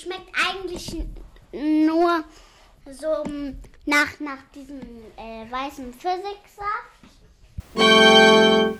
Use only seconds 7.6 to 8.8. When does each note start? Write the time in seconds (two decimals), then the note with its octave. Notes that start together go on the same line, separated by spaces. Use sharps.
7.77 F2 G3 A3 G5 C#6 G6